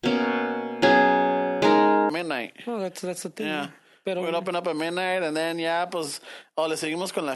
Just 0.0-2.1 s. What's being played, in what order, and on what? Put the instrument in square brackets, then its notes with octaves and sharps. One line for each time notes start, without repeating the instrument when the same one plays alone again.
[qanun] B2 A#3 C#4
B2 F#3 C#4 G#4
G#3 D#4 A#4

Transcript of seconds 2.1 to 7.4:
midnight. Oh, that's that's the thing. Yeah. Pero, we would open up at midnight, and then yeah, pues o le seguimos con la